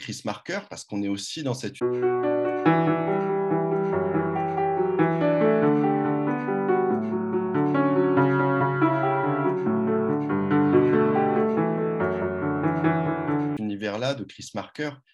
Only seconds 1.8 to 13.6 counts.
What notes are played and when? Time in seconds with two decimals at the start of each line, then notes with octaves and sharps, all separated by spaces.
1.81 B2
2.02 F#4
2.23 D4
2.45 F#4
2.66 E3
2.87 E3
3.07 G3
3.29 G3
3.50 E3
3.71 G3
3.92 F#2
4.14 E3
4.35 G4
4.57 G4
4.77 F#3
4.99 E3
5.21 D4
5.41 A3
5.62 D3
5.83 G4
6.05 D3
6.27 B3
6.48 G3
6.68 F#4
6.90 A2
7.12 F#3
7.33 F#3
7.54 D3
7.74 C#4
7.96 F#3
8.17 C#3
8.39 C#4
8.60 C#3
8.81 E4
9.03 G4
9.23 D3
9.44 F#3
9.66 A2
9.87 A3
10.08 D3
10.29 G2
10.51 D3
10.73 B2
10.93 A3
11.15 G4
11.36 A3
11.57 E3
11.78 A3
12.00 F#2
12.21 F#2
12.42 D3
12.63 E3
12.84 E3
13.06 E3
13.27 D3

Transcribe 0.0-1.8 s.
Chris Marker, parce qu'on est aussi dans cet